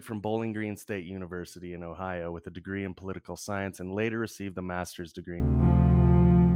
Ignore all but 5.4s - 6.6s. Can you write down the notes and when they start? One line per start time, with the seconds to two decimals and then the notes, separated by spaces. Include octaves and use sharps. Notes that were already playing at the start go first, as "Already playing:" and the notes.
Already playing: D2 C3
5.62 F3